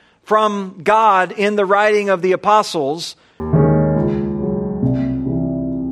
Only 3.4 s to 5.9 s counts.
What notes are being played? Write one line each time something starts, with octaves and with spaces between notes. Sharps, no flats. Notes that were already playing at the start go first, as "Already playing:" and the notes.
Already playing: D#2
D#3 G#3 C#4
C#2
C#3 F#3
C2
C3 E3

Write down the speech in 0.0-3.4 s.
from God in the writing of the apostles.